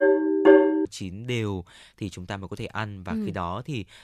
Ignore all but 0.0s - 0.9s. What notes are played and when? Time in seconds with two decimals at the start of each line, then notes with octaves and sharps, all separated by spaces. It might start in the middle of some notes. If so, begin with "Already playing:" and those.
Already playing: D#4 G4 C#5
0.45 D#4 G4 C#5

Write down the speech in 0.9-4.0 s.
chín đều thì chúng ta mới có thể ăn và ừ. khi đó thì